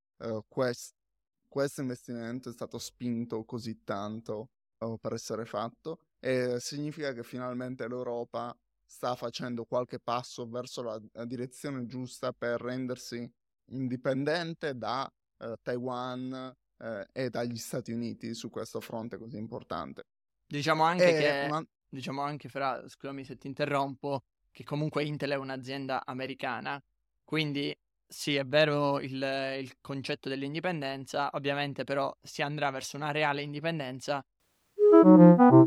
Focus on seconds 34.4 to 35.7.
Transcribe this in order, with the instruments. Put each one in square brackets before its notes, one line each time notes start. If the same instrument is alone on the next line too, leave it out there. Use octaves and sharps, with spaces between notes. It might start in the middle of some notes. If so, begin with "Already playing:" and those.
[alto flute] G#4
[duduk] E4
[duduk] F#3 [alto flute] D#4
[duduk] F3
[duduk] B3 [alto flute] G5
[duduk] C3 [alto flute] E4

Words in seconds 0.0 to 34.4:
eh, quest- questo investimento è stato spinto così tanto eh, per essere fatto e significa che finalmente l'Europa sta facendo qualche passo verso la, la direzione giusta per rendersi indipendente da eh, Taiwan eh, e dagli Stati Uniti su questo fronte così importante. Diciamo anche e che, una... diciamo anche fra, scusami se ti interrompo, che comunque Intel è un'azienda americana, quindi sì, è vero il, il concetto dell'indipendenza, ovviamente però si andrà verso una reale indipendenza